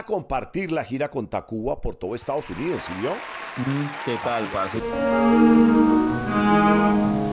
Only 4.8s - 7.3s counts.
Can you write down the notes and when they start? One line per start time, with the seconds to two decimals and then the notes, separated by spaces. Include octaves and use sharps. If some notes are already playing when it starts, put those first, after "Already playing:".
Already playing: A#3
4.93 C#4
5.12 G#4
5.31 D#3
5.49 G#3
5.68 D#4
5.88 F#4
6.07 B2
6.26 G#2 G#3
6.46 E3
6.65 A#3
6.84 G#1
7.04 C#3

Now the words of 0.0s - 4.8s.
compartir la gira con Tacuba por todo Estados Unidos, ¿sí vio? Mm, ¿Qué tal, parce?